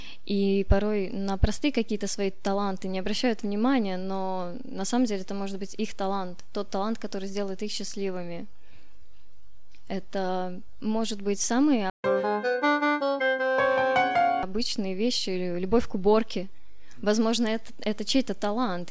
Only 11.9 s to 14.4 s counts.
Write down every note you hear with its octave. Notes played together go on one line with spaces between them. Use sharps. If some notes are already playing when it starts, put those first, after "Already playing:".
G3 C5
G#3
B3
D4
D4
C#4
C4
C4
C#5
G5
F#5
F5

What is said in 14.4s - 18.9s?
обычные вещи, любовь к уборке. Возможно, это, это чей-то талант,